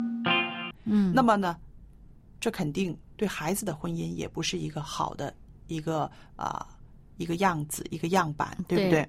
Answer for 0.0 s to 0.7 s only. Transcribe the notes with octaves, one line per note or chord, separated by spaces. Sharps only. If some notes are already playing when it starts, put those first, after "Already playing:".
Already playing: A#3
F3 C4 F4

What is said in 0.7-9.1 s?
嗯，那么呢，这肯定对孩子的婚姻也不是一个好的一个啊、一个样子，一个样板，对不对？